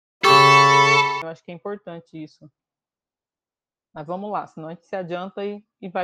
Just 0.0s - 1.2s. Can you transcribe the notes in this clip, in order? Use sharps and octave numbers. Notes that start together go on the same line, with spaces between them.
C#3 G4 A4 B5 C#6